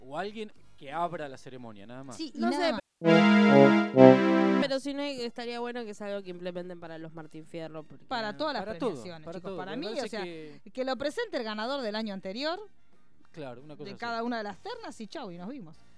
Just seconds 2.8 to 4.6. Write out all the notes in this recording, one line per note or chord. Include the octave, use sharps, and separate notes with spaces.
E3 G#3 E4 A#4 F5
C#3
C3 G3 C4 E4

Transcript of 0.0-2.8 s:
O alguien que abra la ceremonia, nada más. Sí, y No nada sé, más.